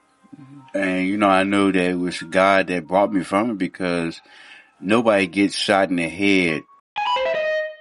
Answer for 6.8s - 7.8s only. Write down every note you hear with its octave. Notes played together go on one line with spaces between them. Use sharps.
G#5
B5
C5
E5
D#5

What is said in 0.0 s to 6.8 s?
Mm-hmm. And you know, I know that it was God that brought me from it because nobody gets shot in the head